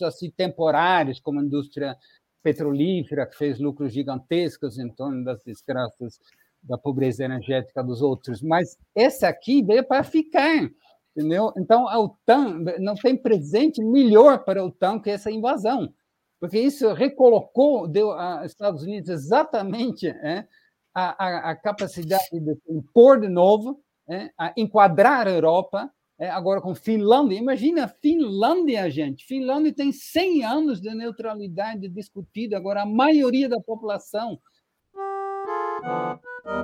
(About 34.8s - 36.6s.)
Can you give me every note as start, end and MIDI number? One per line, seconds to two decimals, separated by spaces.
34.96 35.45 67
35.46 35.78 65
35.46 35.78 68
35.46 35.78 69
35.83 36.12 50
35.83 36.12 52
35.83 36.12 53
35.83 36.12 59
35.83 36.12 78
36.25 36.38 71
36.47 36.60 40
36.47 36.60 55
36.47 36.60 70
36.47 36.60 75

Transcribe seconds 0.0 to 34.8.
assim temporários, como a indústria petrolífera, que fez lucros gigantescos em torno das desgraças da pobreza energética dos outros, mas esse aqui veio para ficar. Entendeu? Então, a OTAN não tem presente melhor para a OTAN que essa invasão, porque isso recolocou, deu aos Estados Unidos exatamente é, a, a, a, capacidade de impor de novo, é, a enquadrar a Europa, é, agora com Finlândia. Imagina Finlândia, gente. Finlândia tem 100 anos de neutralidade discutida, agora a maioria da população